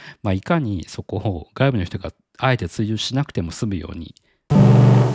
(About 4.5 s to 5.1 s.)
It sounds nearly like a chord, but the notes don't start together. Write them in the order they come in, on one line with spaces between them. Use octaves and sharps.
D3 G3 B2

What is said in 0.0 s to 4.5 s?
まあ、いかにそこを外部の人があえて追従しなくても済むように、